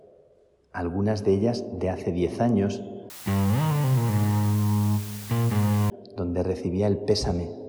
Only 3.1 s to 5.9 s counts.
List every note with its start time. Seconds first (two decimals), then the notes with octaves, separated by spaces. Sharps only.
3.27 G2
3.59 D#3
3.71 D3
3.84 C3
3.97 A#2
4.09 G#2
5.31 A#2
5.51 G#2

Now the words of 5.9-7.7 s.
donde recibía el pésame